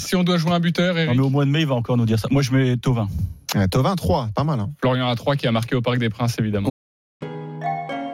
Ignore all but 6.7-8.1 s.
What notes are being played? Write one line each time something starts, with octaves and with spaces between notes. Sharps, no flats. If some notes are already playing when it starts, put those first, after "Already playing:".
D#3 B3 G#4
D#5 F5 G5
A#3 C#4 C#5 D5 F5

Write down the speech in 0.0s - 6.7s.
Si on doit jouer un buteur, Non, mais au mois de mai, il va encore nous dire ça. Moi, je mets Tovin. Ouais, Tovin 3, pas mal. Hein. Florian A3 qui a marqué au Parc des Princes, évidemment.